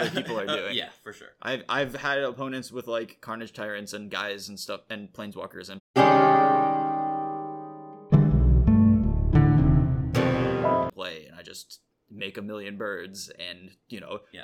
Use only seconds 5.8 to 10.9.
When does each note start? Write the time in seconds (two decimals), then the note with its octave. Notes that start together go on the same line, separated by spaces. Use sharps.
5.96 D#3 G3 G#3 C#4 G4 G#4
8.12 D3 E3 G3 G#3
8.31 B1
8.67 G2 A3
9.03 D1
9.33 A2 D3 E3
9.57 D#1 C3 D#3
10.15 F2 B2 D#3 G3
10.64 D#5 E5 B5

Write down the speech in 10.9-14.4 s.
play, and I just make a million birds and you know Yeah.